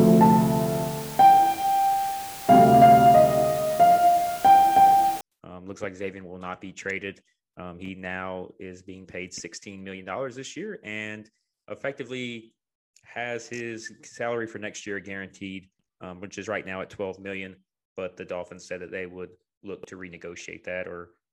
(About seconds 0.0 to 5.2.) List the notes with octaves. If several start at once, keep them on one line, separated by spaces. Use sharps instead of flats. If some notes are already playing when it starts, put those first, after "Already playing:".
Already playing: D2 C3 F3 A3
A5
G5
D2 C3 G3 F5
F5
D#5
F5
G5
G5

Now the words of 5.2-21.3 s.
Um, looks like Xavier will not be traded. Um, he now is being paid $16 million this year and effectively has his salary for next year guaranteed, um, which is right now at 12 million but the Dolphins said that they would look to renegotiate that or